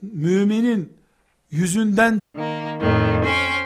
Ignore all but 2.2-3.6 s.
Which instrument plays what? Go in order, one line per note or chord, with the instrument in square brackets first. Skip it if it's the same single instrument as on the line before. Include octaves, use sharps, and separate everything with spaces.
[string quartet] D#3 A#3
F2 A2 D#3
C#4 C5 G5